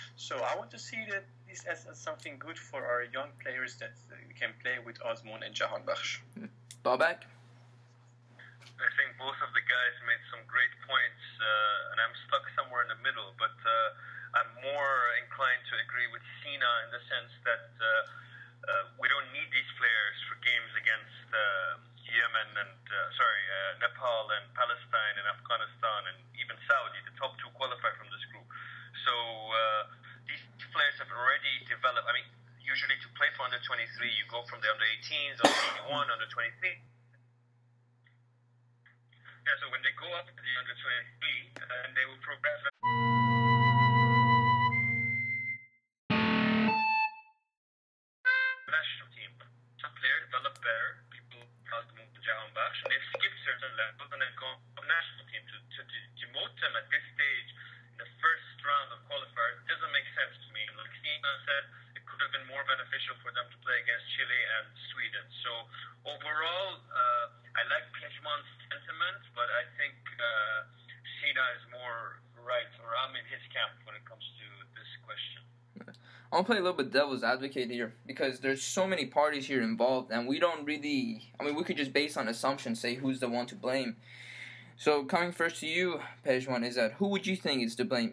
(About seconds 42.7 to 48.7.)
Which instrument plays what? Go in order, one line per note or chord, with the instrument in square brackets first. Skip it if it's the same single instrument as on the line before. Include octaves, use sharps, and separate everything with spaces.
[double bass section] G#2 B2 A#3 [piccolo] B5
[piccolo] C7
[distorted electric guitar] A3 D#5
A5
[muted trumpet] C5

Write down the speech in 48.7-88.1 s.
national team. Some players develop better, people call them Jahanbakhsh, and they've skipped certain levels and then the national team. To, to, to demote them at this stage the first round of qualifiers doesn't make sense to me. Like Sina said, it could have been more beneficial for them to play against Chile and Sweden. So overall, uh, I like Pejman's sentiment, but I think uh, Sina is more right, or I'm in his camp when it comes to this question. I want to play a little bit devil's advocate here because there's so many parties here involved, and we don't really. I mean, we could just based on assumptions say who's the one to blame. So coming first to you, Pejman, is that who would you think is to blame?